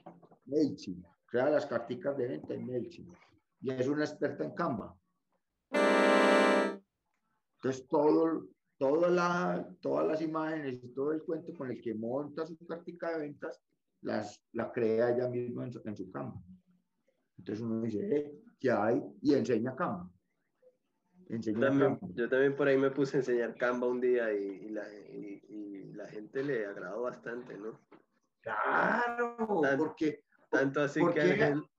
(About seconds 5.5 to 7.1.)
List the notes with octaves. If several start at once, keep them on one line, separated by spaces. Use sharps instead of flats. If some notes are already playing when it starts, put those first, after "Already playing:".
G3 G#3 C4 D4 E4 A#4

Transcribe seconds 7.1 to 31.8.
Entonces, todo, toda la, todas las imágenes y todo el cuento con el que monta su cartica de ventas, las, la crea ella misma en su, en su Canva. Entonces uno dice, eh, ¿qué hay? Y enseña Canva. Enseña también, Canva. Yo también por ahí me puse a enseñar Canva un día y, y, la, y, y la, gente le agradó bastante, ¿no? Claro, porque... Tanto así porque, que Ángel,